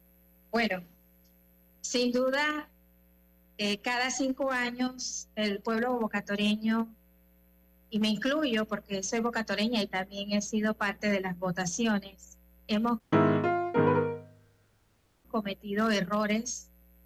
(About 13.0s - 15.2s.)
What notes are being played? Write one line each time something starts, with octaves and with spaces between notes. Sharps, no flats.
G#2 D#3 G#3 B3 E4
F4
G#2 D#3 G#3 B3 A#4
B4
A#4